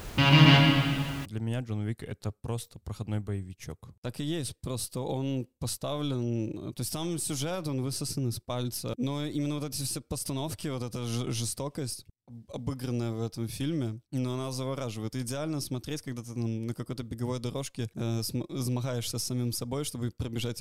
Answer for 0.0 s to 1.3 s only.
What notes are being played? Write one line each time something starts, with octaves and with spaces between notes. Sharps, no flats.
C#3
D#3
C#3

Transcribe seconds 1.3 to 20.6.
для меня Джон Уик— это просто проходной боевичок. Так и есть, просто он поставлен... То есть там сюжет, он высосан из пальца. Но именно вот эти все постановки, вот эта жестокость, обыгранная в этом фильме, но она завораживает. Идеально смотреть, когда ты там, на какой-то беговой дорожке э, замахаешься с самим собой, чтобы пробежать